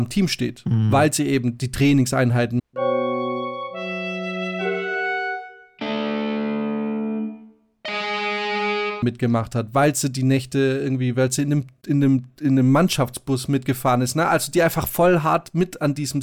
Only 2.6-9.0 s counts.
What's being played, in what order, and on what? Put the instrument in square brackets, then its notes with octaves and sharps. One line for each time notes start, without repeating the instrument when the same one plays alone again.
[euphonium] B2 [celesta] C5 C#5 G5 [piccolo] C#6
[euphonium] F#3 [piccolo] E5
[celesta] G4 A#4 [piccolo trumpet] F#5
[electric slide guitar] A3 D4
[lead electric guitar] G#4 D#5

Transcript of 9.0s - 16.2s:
mitgemacht hat, weil sie die Nächte irgendwie, weil sie in einem, in einem, in einem Mannschaftsbus mitgefahren ist, ne? also die einfach voll hart mit an diesem